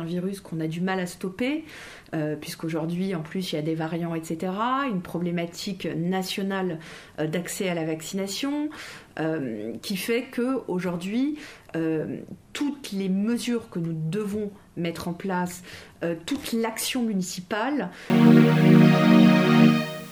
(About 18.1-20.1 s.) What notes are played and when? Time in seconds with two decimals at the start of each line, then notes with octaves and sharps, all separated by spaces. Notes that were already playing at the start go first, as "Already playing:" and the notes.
Already playing: D#3 F#3 A#3
18.76 D#5